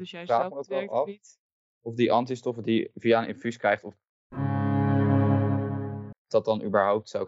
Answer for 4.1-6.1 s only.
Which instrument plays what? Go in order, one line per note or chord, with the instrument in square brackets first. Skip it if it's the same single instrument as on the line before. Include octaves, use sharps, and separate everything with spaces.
[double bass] G#2 C#3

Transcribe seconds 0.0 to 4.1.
dus juist ook wel werkt of niet. Of die antistoffen die je via een infuus krijgt, of